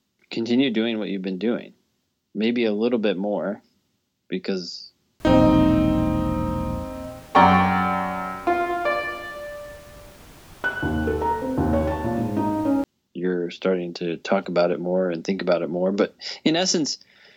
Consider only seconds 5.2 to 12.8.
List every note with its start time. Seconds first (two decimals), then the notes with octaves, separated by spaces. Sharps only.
5.25 E1 A#1 C4 D#4
7.35 F#2 D5 F#5 G5 A#5 C#6
8.47 F4
8.85 D5
10.64 F#6
10.83 D#2
11.07 A4
11.21 A#5
11.42 C4
11.58 D#2
11.73 C#5
11.87 A5
12.04 A#2
12.17 G#2
12.37 D#4
12.65 C#4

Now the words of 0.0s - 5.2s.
continue doing what you've been doing, maybe a little bit more, because